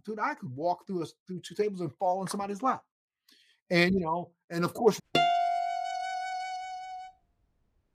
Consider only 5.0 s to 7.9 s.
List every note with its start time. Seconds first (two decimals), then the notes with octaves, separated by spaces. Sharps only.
5.15 F5 F#5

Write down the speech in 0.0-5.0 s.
dude, I could walk through a, through two tables and fall on somebody's lap. And you know, and of course,